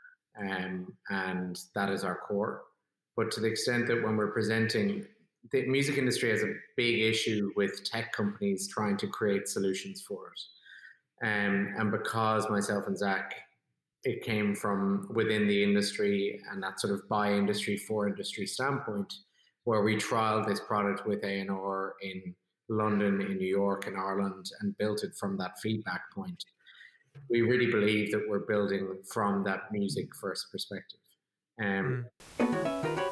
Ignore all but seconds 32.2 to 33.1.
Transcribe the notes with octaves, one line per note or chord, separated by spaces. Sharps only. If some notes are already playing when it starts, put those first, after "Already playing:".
A#3 B3 F#4 A4 B4
D#3 E3 G#3 F#4 C#5
C#4 B4 E5
D#3 F4 G4 A#4 B4
F#4 G4 C5 C#5 B5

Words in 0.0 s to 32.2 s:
um, and that is our core. But to the extent that when we're presenting, the music industry has a big issue with tech companies trying to create solutions for it. Um, and because myself and Zach, it came from within the industry and that sort of by industry for industry standpoint, where we trialed this product with A&R in London, in New York, in Ireland, and built it from that feedback point. We really believe that we're building from that music first perspective. Um, mm.